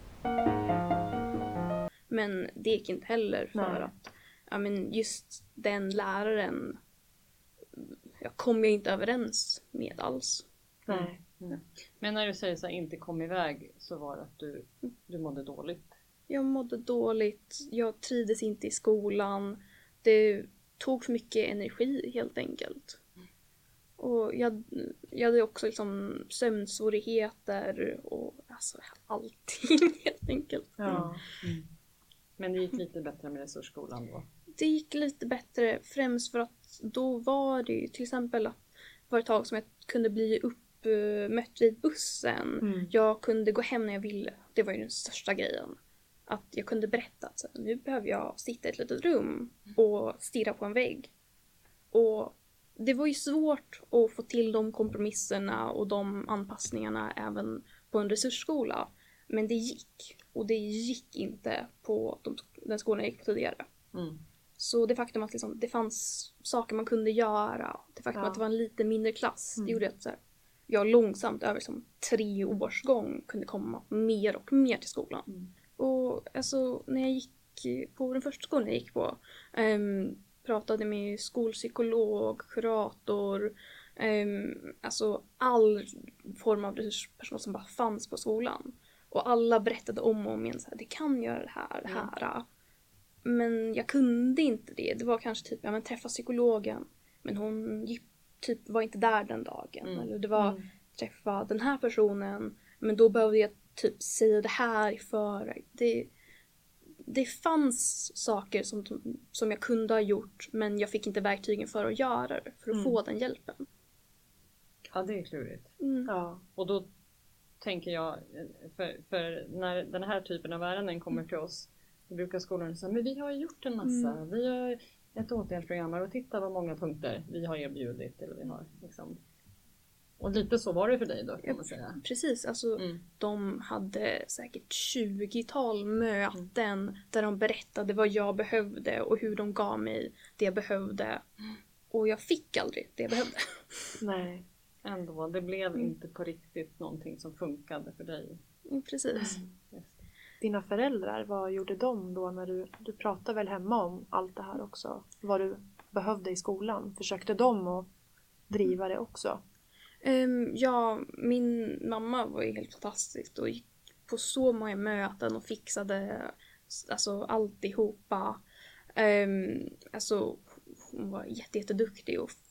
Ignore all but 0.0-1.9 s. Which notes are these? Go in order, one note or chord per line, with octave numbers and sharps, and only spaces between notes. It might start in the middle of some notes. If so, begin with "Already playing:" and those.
A#3 F#5
F5
G#2 F#5
F3 F5
G#2 F5
A#3 F#5
G#2
F#5
F3
D#5